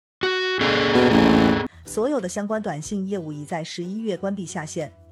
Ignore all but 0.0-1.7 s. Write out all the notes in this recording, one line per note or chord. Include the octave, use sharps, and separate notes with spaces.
F#4
C4 G#4 A4
B2
A1